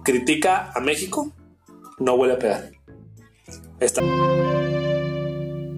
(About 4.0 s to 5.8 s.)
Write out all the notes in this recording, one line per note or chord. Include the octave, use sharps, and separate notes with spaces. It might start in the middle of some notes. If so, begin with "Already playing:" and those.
Already playing: D2 D3 F3 C4 F4 C5
D5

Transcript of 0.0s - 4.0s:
critica a México no vuelve a pegar. Está